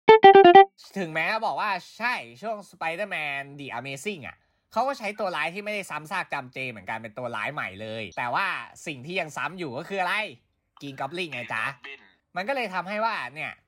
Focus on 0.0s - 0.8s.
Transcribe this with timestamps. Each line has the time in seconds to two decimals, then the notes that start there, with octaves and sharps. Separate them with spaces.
0.09 A4
0.24 G4
0.35 G4
0.44 F4
0.55 G4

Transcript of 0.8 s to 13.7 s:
ถึงแม้บอกว่าใช่ช่วง Spider-Man The Amazing อะ เขาก็ใช้ตัวร้ายที่ไม่ได้ซ้ำซากจำเจเหมือนกันเป็นตัวร้ายใหม่เลย แต่ว่าสิ่งที่ยังซ้ำอยู่ก็คืออะไรกินกอบลิงไงจ๊ะมันก็เลยทำให้ว่าเนี่ย